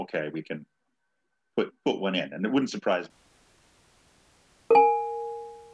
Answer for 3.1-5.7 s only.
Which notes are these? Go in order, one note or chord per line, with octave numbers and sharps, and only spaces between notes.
A#4 G#5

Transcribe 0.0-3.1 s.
okay, we can put put one in, and it wouldn't surprise